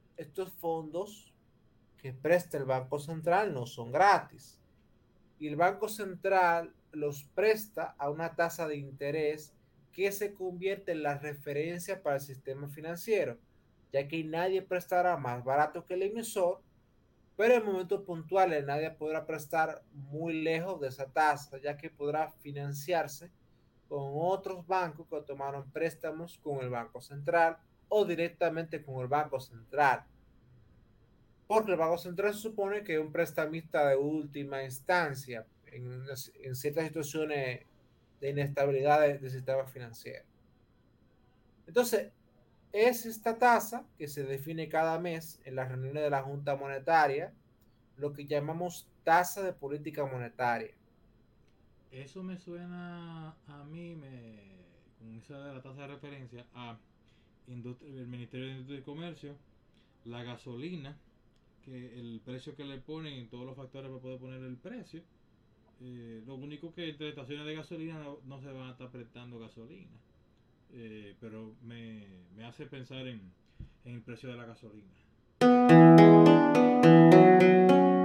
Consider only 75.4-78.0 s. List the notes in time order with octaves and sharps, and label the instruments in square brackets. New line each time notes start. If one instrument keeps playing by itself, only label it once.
[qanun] B3
E3
G#3
D4
B3
E3
F#3
F#3
C#4